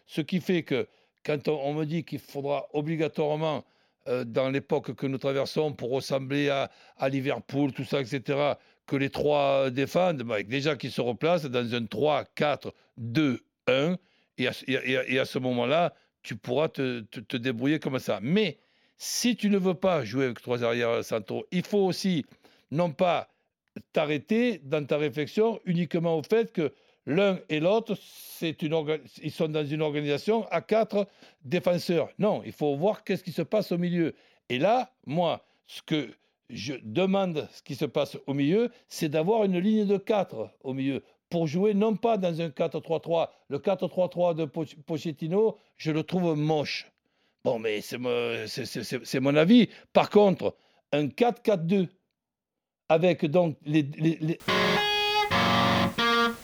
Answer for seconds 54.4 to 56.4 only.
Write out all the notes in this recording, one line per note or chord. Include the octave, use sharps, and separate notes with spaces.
F#3 G#3
G#4
F#2 A#2
A#3